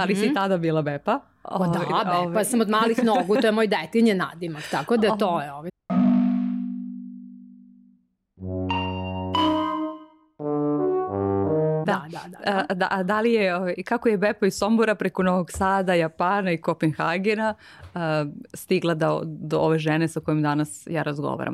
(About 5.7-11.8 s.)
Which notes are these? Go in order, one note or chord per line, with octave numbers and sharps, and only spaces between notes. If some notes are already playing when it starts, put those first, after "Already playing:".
F#3 G3 B3
F#2
A#5
D#4 B5 C6
D3
F#4
G2
D#3